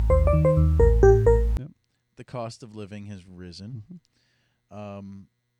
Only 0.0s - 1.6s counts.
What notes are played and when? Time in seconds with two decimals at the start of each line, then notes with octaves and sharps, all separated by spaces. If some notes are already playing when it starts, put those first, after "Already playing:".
Already playing: A1
0.10 D#2 C5
0.27 D5
0.33 D#3
0.45 C5
0.57 D#2
0.80 A1 A#4
1.03 A2 G4
1.26 A1 A#4